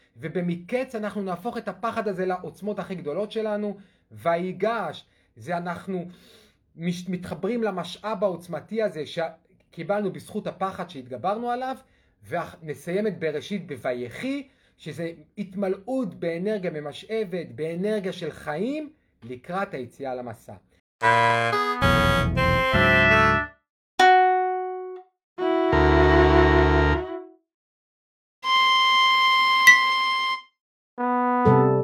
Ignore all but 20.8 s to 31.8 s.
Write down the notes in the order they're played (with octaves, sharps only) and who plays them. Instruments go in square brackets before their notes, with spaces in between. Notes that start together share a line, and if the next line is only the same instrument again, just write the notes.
[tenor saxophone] A#2 [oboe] B5
[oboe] B3 [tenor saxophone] G#4
[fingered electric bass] F1 B1 E2 [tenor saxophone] C#4
[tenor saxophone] C4 [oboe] C5
[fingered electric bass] C#2 G#2 F#3 [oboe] D4 [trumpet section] E5
[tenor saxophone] A3
[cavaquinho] F#4
[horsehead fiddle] E4 F#4
[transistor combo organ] D2 A#4
[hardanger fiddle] C6
[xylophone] B6
[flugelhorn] B3
[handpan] C3 G3 A4